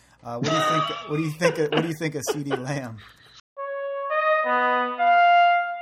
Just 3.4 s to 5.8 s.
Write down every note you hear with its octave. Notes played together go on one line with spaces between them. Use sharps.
C#5
D#5
B3
F5